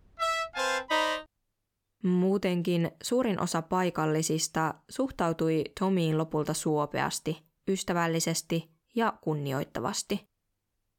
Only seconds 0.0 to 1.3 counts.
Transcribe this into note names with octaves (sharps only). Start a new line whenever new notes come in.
E5
C4 B4 C5 F5 G#5 A5
D#4 C5 D5 A#5 B5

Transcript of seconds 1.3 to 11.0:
Muutenkin suurin osa paikallisista suhtautui Tomiin lopulta suopeasti, ystävällisesti ja kunnioittavasti.